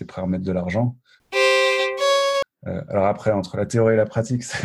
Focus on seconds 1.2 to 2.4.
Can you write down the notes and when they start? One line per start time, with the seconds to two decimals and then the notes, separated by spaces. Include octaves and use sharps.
1.34 G4 C5
1.99 C#5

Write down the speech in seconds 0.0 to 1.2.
prêts à remettre de l'argent.